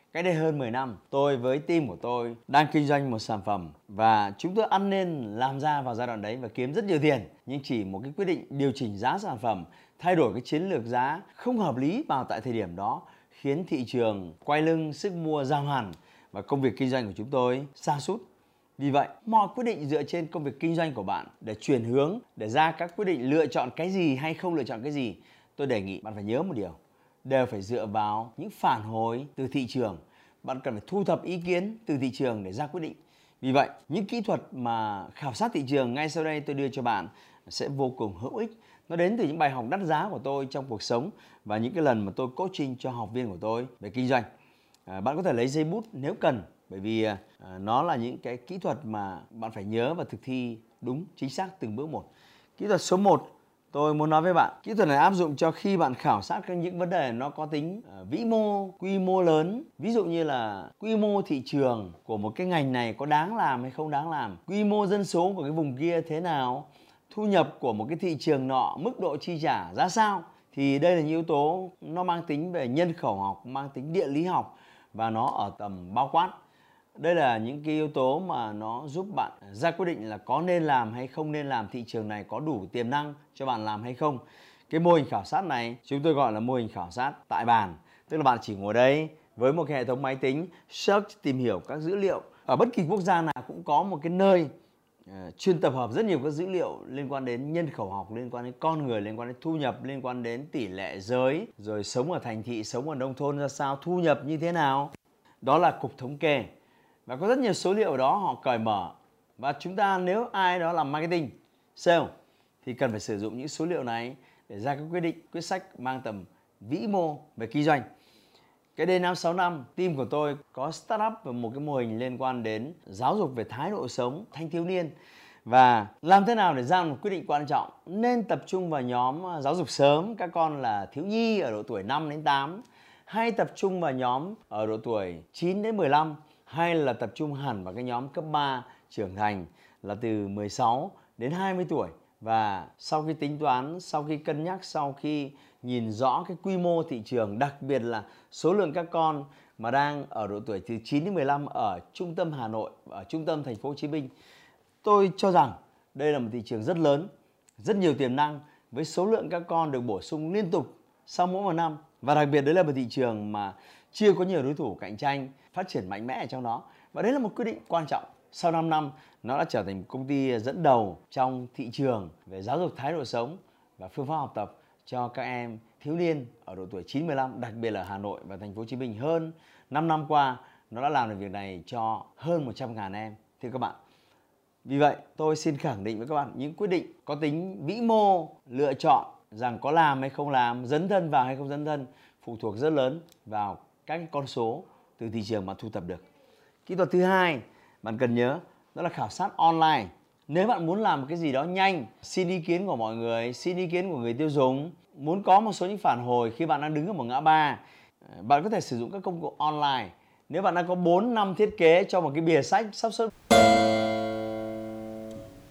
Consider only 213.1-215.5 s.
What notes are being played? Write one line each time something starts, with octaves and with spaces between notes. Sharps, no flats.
A2 F5